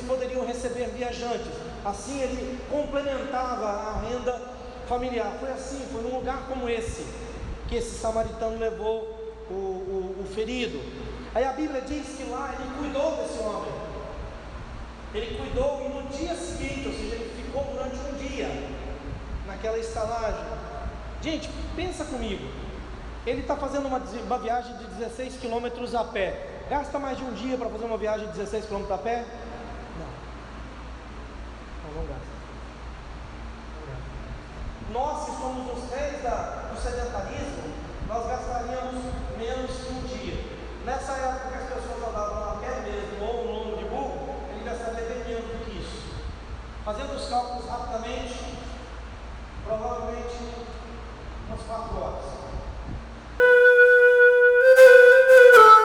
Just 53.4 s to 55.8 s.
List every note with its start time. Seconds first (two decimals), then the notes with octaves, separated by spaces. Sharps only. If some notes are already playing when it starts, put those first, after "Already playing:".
Already playing: B4
54.61 C5
54.76 C5
54.87 B4
55.12 C5
55.28 C5
55.38 B4
55.52 B4
55.57 A4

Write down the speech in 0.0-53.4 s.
poderiam receber viajantes. Assim ele complementava a renda familiar. Foi assim, foi num lugar como esse que esse samaritano levou o, o, o ferido. Aí a Bíblia diz que lá ele cuidou desse homem. Ele cuidou e no dia seguinte, ou seja, ele ficou durante um dia naquela estalagem. Gente, pensa comigo. Ele está fazendo uma, uma, viagem de 16 quilômetros a pé. Gasta mais de um dia para fazer uma viagem de 16 quilômetros a pé? Não. Gasta. Nós que somos os reis da, do sedentarismo, nós gastaríamos menos que um dia. Nessa época que as pessoas andavam a pé mesmo, ou no lombo de burro, ele gastaria bem menos do que isso. Fazendo os cálculos rapidamente, provavelmente umas 4 horas.